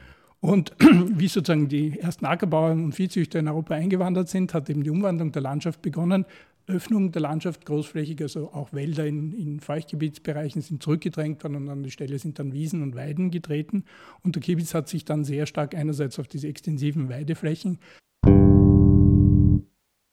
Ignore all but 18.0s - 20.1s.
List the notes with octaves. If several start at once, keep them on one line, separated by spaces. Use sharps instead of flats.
E1 G2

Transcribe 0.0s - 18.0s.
Und wie sozusagen die ersten Ackerbauern und Viehzüchter in Europa eingewandert sind, hat eben die Umwandlung der Landschaft begonnen. Öffnung der Landschaft großflächig, also auch Wälder in, in Feuchtgebietsbereichen sind zurückgedrängt worden und an die Stelle sind dann Wiesen und Weiden getreten. Und der Kiebitz hat sich dann sehr stark einerseits auf diese extensiven Weideflächen